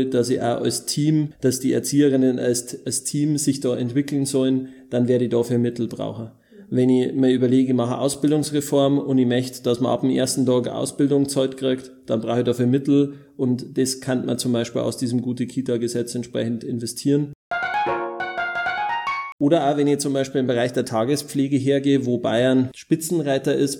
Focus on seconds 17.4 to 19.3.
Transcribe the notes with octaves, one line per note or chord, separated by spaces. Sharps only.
F5
F#5
G#5
F4 A#4 C#5
F#5
F5
F5
F#5
G#5
A#5
C#6